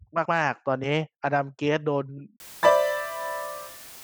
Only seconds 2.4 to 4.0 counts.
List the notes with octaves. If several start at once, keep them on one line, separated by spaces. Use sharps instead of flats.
C5 D5 E5 B5 A6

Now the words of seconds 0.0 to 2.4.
มากๆ ตอนนี้ Adam Gase โดน